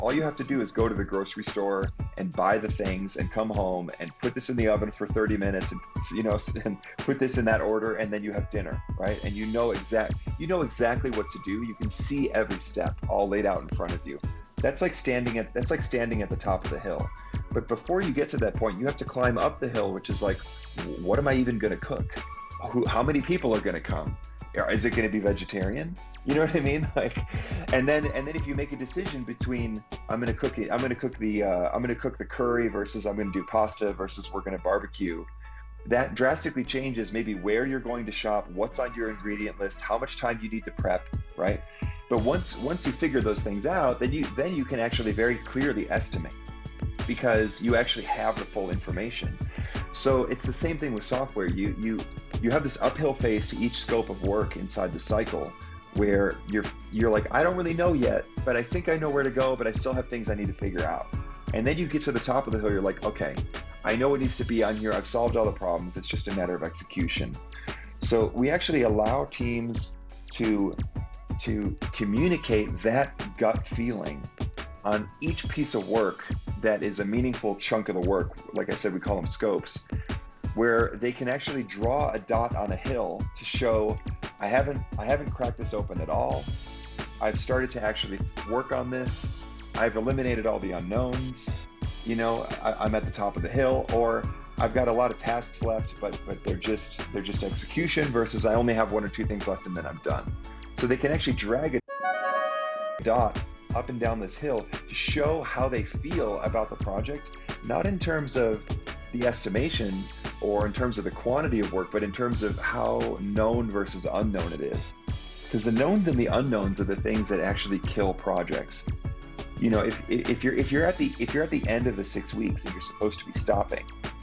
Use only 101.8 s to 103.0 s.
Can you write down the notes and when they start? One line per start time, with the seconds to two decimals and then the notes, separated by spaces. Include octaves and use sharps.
101.89 C#5
102.04 F#5
102.13 D#5
102.24 C#5
102.34 D#5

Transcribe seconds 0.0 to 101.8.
all you have to do is go to the grocery store and buy the things and come home and put this in the oven for 30 minutes and you know and put this in that order and then you have dinner right? And you know exact you know exactly what to do. You can see every step all laid out in front of you that's like standing at that's like standing at the top of the hill. But before you get to that point, you have to climb up the hill, which is like, what am I even going to cook? Who, how many people are going to come? Is it going to be vegetarian? You know what I mean? Like, and then and then if you make a decision between I'm going to cook it, I'm going to cook the uh, I'm going to cook the curry versus I'm going to do pasta versus we're going to barbecue. That drastically changes maybe where you're going to shop, what's on your ingredient list, how much time you need to prep, right? But once once you figure those things out, then you then you can actually very clearly estimate because you actually have the full information. So it's the same thing with software. You you you have this uphill phase to each scope of work inside the cycle where you're you're like I don't really know yet, but I think I know where to go, but I still have things I need to figure out. And then you get to the top of the hill, you're like, okay, I know what needs to be on here. I've solved all the problems. It's just a matter of execution. So we actually allow teams to to communicate that gut feeling on each piece of work that is a meaningful chunk of the work. Like I said, we call them scopes, where they can actually draw a dot on a hill to show I haven't I haven't cracked this open at all. I've started to actually work on this. I've eliminated all the unknowns. You know, I, am at the top of the hill, or I've got a lot of tasks left, but but they're just they're just execution versus I only have one or two things left and then I'm done. So they can actually drag a